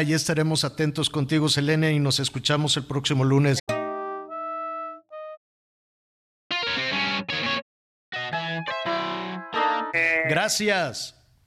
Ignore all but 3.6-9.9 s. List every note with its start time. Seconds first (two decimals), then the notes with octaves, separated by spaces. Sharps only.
3.69 D#4 G4
4.30 E5
5.11 D#5
6.51 F4
6.63 A#4 C#5
6.77 C3 C4
6.92 G2 C#4
7.30 D#3 C#5
7.43 A#2 C#5
8.13 F#4 D#5
8.33 E3 E5 G#5
8.68 C5 D5 E5
8.86 F#3 E4 D5
9.54 A#3 D4 D#4 A4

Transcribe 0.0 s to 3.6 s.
Y estaremos atentos contigo, Selene, y nos escuchamos el próximo lunes.